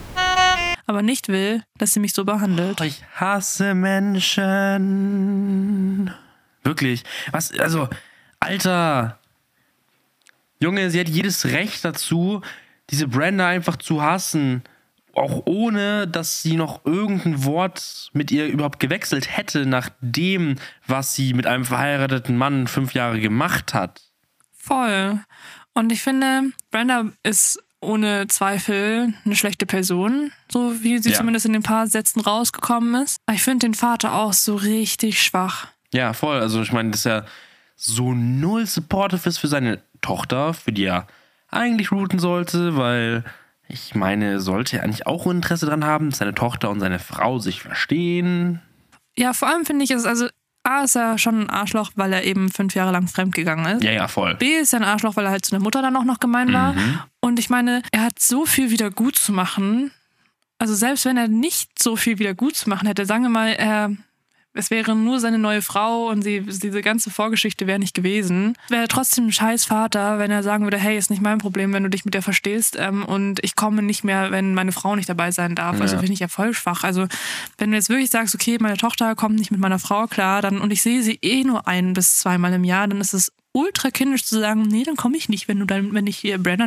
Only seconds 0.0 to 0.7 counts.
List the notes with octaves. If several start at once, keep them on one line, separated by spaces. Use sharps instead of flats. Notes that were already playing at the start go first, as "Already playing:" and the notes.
F#4
F#4
F4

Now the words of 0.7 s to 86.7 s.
aber nicht will, dass sie mich so behandelt. Ich hasse Menschen. Wirklich. Was, also, Alter. Junge, sie hat jedes Recht dazu, diese Brenda einfach zu hassen auch ohne, dass sie noch irgendein Wort mit ihr überhaupt gewechselt hätte, nach dem, was sie mit einem verheirateten Mann fünf Jahre gemacht hat. Voll. Und ich finde, Brenda ist ohne Zweifel eine schlechte Person, so wie sie ja. zumindest in den paar Sätzen rausgekommen ist. Aber ich finde den Vater auch so richtig schwach. Ja, voll. Also ich meine, dass er so null supportive ist für seine Tochter, für die er eigentlich routen sollte, weil ich meine, sollte er eigentlich auch Interesse daran haben, dass seine Tochter und seine Frau sich verstehen? Ja, vor allem finde ich es, also A ist er schon ein Arschloch, weil er eben fünf Jahre lang fremdgegangen ist. Ja, ja, voll. B ist er ein Arschloch, weil er halt zu der Mutter dann auch noch gemein war. Mhm. Und ich meine, er hat so viel wieder gut zu machen. Also selbst wenn er nicht so viel wieder gut zu machen hätte, sagen wir mal, er es wäre nur seine neue Frau und sie, diese ganze Vorgeschichte wäre nicht gewesen. Wäre trotzdem ein scheiß Vater, wenn er sagen würde, hey, ist nicht mein Problem, wenn du dich mit der verstehst ähm, und ich komme nicht mehr, wenn meine Frau nicht dabei sein darf. Also ja. Also finde ich ja voll schwach. Also wenn du jetzt wirklich sagst, okay, meine Tochter kommt nicht mit meiner Frau klar, dann und ich sehe sie eh nur ein bis zweimal im Jahr, dann ist es ultra kindisch zu sagen, nee, dann komme ich nicht, wenn du dann, wenn ich hier Brenner